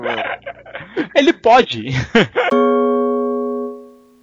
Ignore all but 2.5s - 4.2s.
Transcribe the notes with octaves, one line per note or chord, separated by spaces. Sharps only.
B3 G#4 C#5 C#6